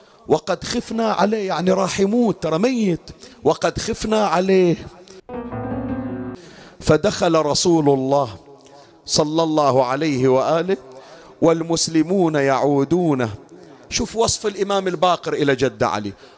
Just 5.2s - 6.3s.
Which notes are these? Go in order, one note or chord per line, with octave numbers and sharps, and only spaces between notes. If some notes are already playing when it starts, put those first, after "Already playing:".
B3
B1 A#3
A2 B3
C4
B1 C#4
B1 C4
F#3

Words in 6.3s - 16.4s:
فدخل رسول الله صلى الله عليه وآله والمسلمون يعودون شوف وصف الإمام الباقر إلى جد علي.